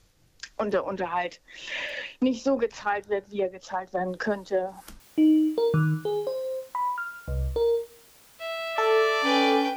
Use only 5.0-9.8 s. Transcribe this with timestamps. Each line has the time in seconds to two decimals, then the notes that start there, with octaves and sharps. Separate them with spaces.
5.18 D#4
5.58 A#4
5.74 D#3
6.05 G#4
6.27 C5
6.75 B5
6.98 F6
7.28 C2
7.56 A#4
8.40 E5
8.78 A4 D5
9.23 C#4 B4 G5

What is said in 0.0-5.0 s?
und der Unterhalt nicht so gezahlt wird, wie er gezahlt werden könnte.